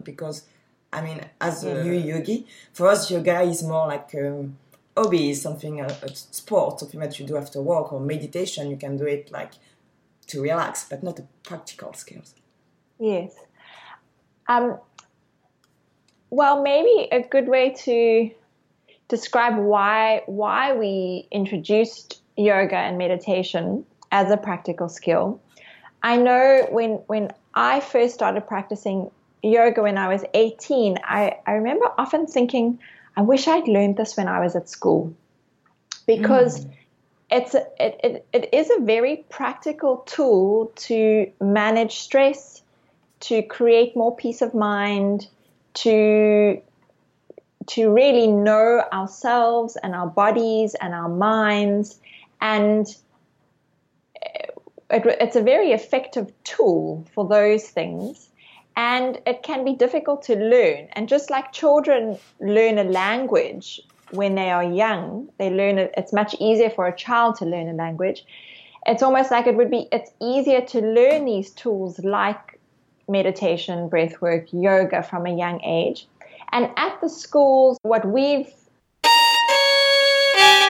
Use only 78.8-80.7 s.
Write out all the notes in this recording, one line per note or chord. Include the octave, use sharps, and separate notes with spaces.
A#5
C#5
G4 G#5